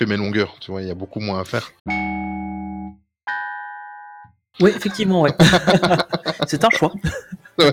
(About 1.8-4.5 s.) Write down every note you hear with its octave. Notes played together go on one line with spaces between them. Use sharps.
D#2 G3 D#4 F#5 G#5 C#7
G#5 B5 F#6 G6 A6 A#6